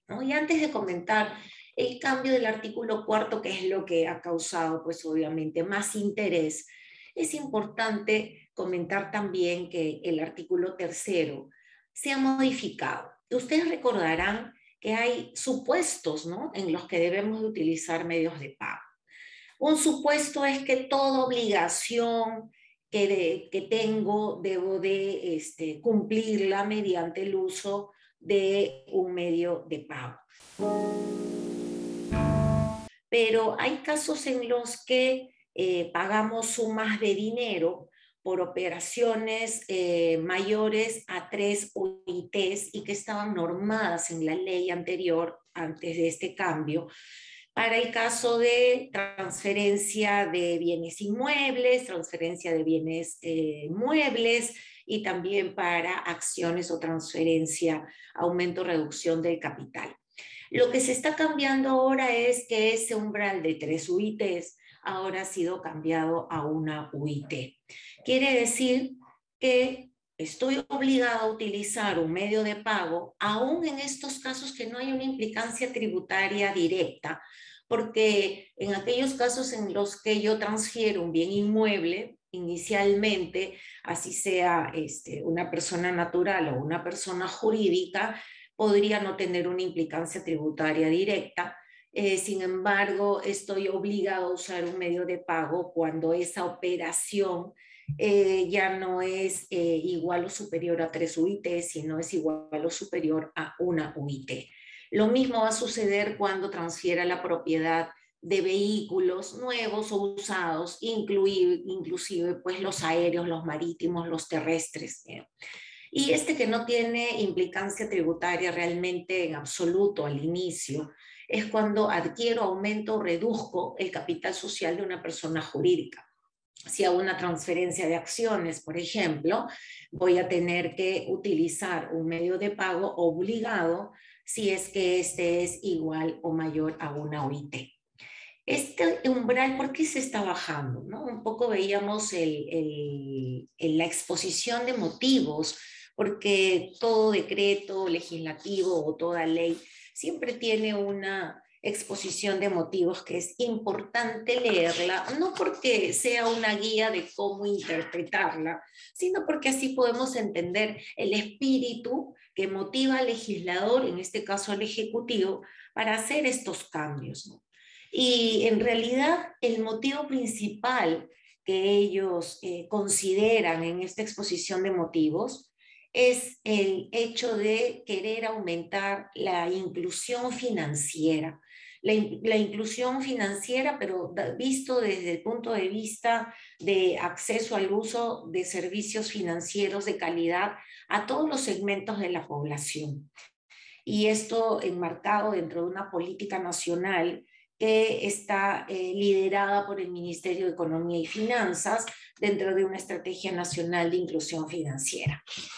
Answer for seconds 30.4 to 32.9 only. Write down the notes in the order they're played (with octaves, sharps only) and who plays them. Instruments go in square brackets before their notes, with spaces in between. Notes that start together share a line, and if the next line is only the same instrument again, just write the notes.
[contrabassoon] A#1 [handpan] G3 G#4 D#5
[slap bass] G1 D2 [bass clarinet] A3